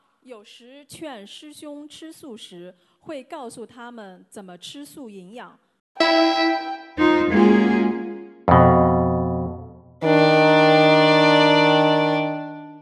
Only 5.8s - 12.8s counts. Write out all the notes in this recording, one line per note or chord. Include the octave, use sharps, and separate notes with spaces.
E4 E5 G5
D#4 F4 C5
G#3 A#3 C#4 F4 F#4 G#4
F2 B2
D#3 D4 D5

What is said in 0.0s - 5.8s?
有时劝师兄吃素时，会告诉他们怎么吃素营养，